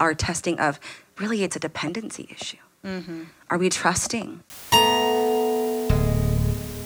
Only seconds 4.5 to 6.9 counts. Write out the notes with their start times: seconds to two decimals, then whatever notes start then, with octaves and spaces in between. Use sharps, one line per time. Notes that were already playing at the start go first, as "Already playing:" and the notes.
4.72 A3 B3 A#5
5.89 D1 G#3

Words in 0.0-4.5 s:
our testing of really, it's a dependency issue. Mm-hmm. Are we trusting,